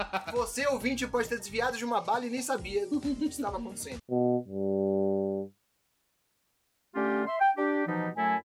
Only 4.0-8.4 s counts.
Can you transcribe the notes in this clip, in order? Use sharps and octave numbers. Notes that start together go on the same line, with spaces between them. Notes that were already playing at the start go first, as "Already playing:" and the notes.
B2
G2
D3 A3 C#4 F4 G4
E5 C6
G5
D4 G4
B2 E3 F3 G3 D#4
F#2 F#3 A3 E4 A4 G#5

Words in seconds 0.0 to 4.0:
você, ouvinte, pode ter desviado de uma bala e nem sabia do que estava acontecendo.